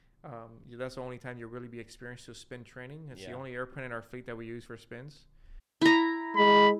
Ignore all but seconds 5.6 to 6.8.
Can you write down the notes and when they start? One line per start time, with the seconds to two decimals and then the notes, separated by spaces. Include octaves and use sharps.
5.81 E4 A#5
6.36 G#3 B5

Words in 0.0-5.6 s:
Um, that's the only time you'll really be experienced to spin training. It's the only airplane in our fleet that we use for spins.